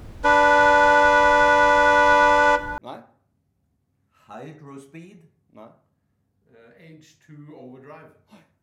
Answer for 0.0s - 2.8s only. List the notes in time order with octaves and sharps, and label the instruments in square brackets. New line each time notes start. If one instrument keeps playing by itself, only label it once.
[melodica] D4 B4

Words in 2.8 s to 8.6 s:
Nei. Hydrospeed. Nei. Eh, H2 Overdrive.